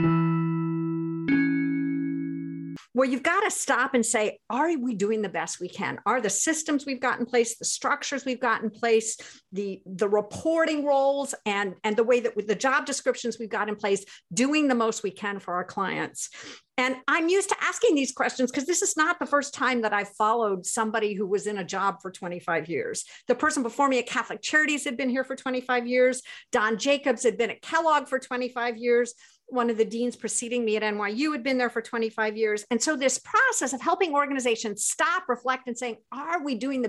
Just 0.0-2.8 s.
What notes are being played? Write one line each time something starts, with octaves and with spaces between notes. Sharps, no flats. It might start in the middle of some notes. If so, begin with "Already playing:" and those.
Already playing: E3 E4
C#4